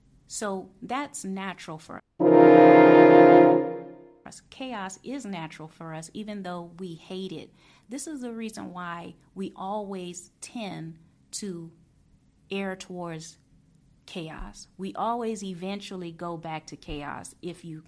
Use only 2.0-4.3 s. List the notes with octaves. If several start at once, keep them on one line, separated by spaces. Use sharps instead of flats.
C#3 E3 F3 D#4 F4 A#4